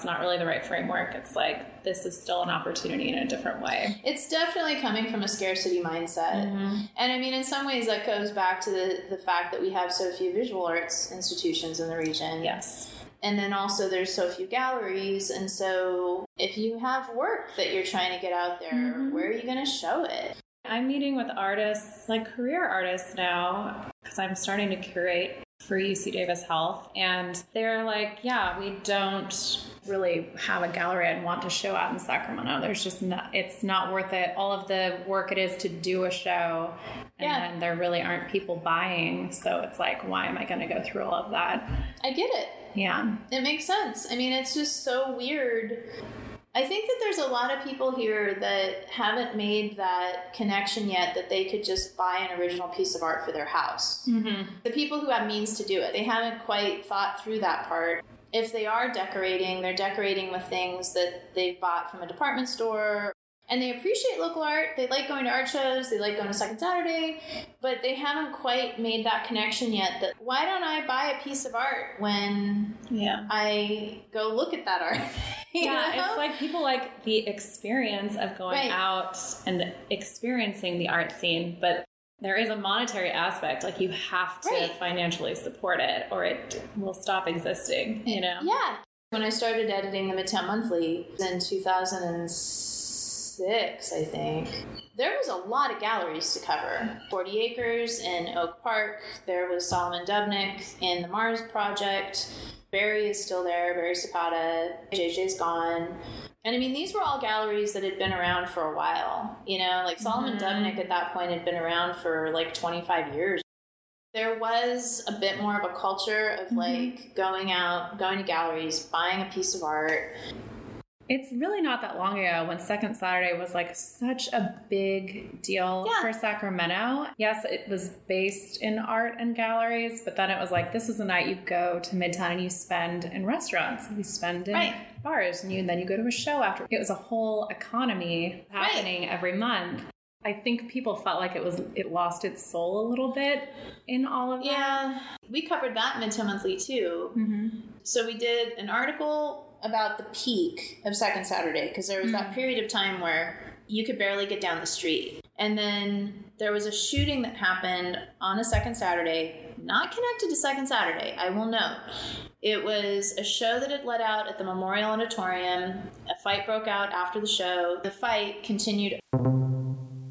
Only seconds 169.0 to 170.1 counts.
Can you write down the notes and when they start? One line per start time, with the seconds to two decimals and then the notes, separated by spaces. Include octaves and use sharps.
169.13 C3
169.19 B2
169.25 C3